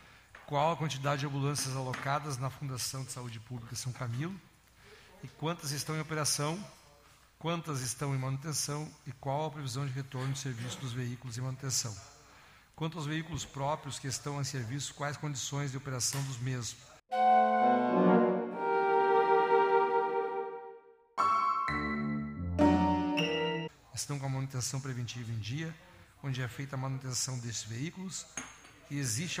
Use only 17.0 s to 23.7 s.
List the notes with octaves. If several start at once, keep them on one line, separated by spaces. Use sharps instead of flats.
A3 C5 F#5
B2
F3 F#3 A#3 D4 F4
G4 A#4
C6 C#6 E6
D2 B6
F2
F#3 D4
E3 A#4 B6 E7 F7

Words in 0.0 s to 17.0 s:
Qual a quantidade de ambulâncias alocadas na Fundação de Saúde Pública São Camilo e quantas estão em operação, quantas estão em manutenção e qual a previsão de retorno do serviço dos veículos em manutenção. Quanto aos veículos próprios que estão em serviço, quais condições de operação dos mesmos?